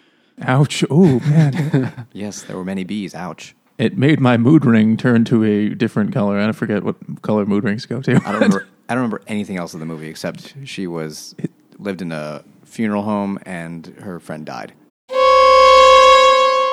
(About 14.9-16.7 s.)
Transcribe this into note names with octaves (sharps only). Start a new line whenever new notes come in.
C5 C#5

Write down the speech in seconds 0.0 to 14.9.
Ouch. Oh, man. Yes, there were many bees. Ouch. It made my mood ring turn to a different color. I forget what color mood rings go to. I don't remember. I don't remember anything else of the movie except she was lived in a funeral home and her friend died.